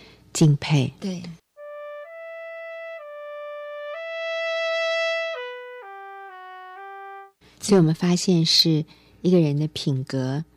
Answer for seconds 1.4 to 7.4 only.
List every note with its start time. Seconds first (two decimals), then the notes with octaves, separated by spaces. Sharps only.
1.58 D5
2.05 E5
2.99 D5
3.94 E5
5.35 B4
5.82 G4
6.29 F#4
6.76 G4